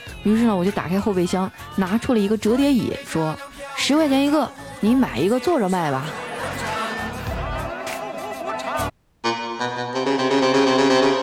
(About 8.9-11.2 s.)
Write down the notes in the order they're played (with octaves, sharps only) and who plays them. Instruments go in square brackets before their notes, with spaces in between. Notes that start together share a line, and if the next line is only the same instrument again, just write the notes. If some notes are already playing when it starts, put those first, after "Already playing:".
[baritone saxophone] A#2
B2
B2
C3
C#3
C3
C#3
C3
C#3
C3
C#3
C3
C#3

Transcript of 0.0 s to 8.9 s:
于是呢，我就打开后备箱，拿出了一个折叠椅，说：“十块钱一个，你买一个坐着卖吧。”